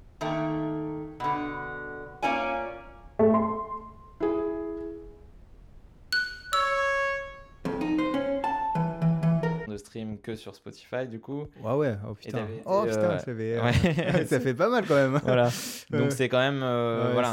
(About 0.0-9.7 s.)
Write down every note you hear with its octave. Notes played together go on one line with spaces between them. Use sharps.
D#3 A3 A#3
B2 D3
A#3 C#4 F4 D5 G#5
A3
C6
E4 G#4
F#6
C#5 E6
F2
D#4
C5
C#4
A5
E3
E3
E3
A#4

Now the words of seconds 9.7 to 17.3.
de streams que sur Spotify, du coup. Ouais, ouais. Oh putain. Oh putain, euh, ça fait pas mal quand même. Voilà. Donc c'est quand même euh, voilà